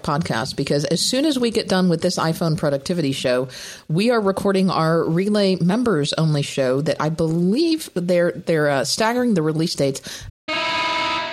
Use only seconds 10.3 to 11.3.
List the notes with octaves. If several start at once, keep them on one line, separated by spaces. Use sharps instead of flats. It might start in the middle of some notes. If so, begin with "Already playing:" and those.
D#4 E4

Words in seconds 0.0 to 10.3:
podcasts because as soon as we get done with this iPhone productivity show, we are recording our Relay members only show that I believe they're they're uh, staggering the release dates.